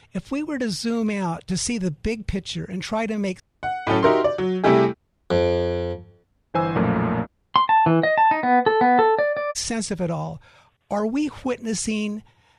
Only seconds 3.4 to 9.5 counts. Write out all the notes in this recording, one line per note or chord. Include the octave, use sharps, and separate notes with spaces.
F#5
A2 F#3 C#4 A4
D#4 F#4 G4 A#4 E5 C6
D5
F#3
C3 G3 A3 E4 G4 G#4
F2
G1 E3 C5 G#5 E6
B1 F#2 A#2 F3 A3 A#3
C6
A5
E3
D#5
A5
D#4
B3
A4
B3
A4
D5
D5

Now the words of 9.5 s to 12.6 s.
sense of it all, are we witnessing